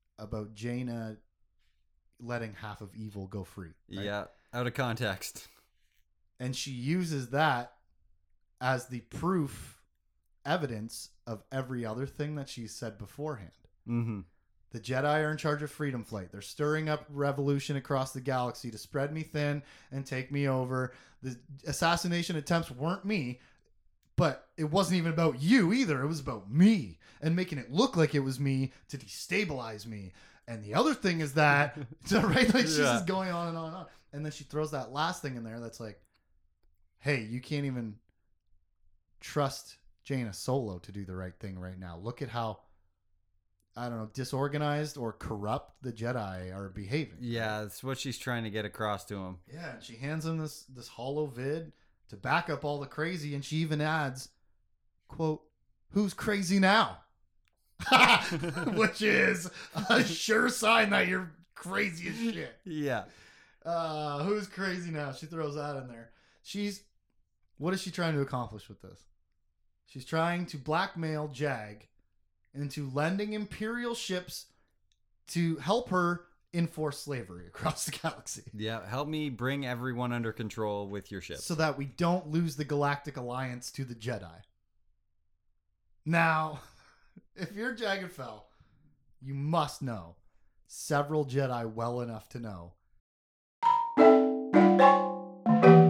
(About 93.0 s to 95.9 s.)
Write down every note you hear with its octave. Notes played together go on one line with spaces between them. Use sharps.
A#5 B5
C4 D#4 A4 D5 E5 G5
G3 D#4 F4 D5 F5 F#5
C5 C#5 G5 G#5 C6 C#6
D#3 A3
E3 A#3 G4 B4 D5 F#5